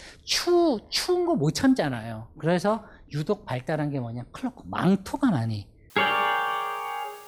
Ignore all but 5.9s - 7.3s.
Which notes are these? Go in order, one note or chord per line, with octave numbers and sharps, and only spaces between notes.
G#4 A#4 C#5 D5 G5